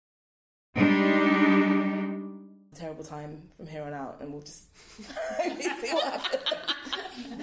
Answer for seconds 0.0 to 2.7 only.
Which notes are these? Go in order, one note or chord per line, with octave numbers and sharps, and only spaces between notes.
G3 G#3 D4 D#4 G4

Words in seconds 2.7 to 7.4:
terrible time from here on out, and we'll just see what happens.